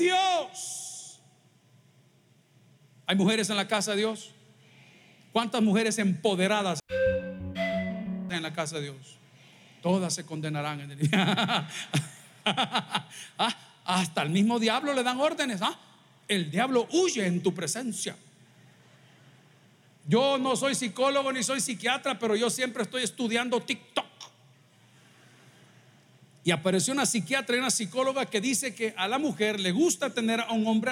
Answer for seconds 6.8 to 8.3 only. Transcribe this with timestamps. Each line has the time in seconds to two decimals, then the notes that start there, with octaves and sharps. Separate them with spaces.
6.90 F#2 C5
7.06 F#2
7.22 F#3
7.40 F#2
7.56 F#3 E5
7.72 F#3
7.90 A3
8.06 F#3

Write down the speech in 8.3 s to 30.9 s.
hay en la casa de Dios? Todas se condenarán en el día. Ah, hasta el mismo diablo le dan órdenes. ¿ah? El diablo huye en tu presencia. Yo no soy psicólogo ni soy psiquiatra, pero yo siempre estoy estudiando TikTok. Y apareció una psiquiatra y una psicóloga que dice que a la mujer le gusta tener a un hombre